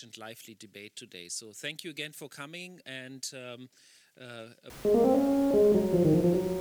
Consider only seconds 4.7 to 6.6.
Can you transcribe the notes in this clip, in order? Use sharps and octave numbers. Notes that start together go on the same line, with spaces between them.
G#3
A#3
C4
C#4
G#3
F#3
F3
D#3
F3
F3
F#3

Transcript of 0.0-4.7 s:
and lively debate today. So thank you again for coming and um, uh, a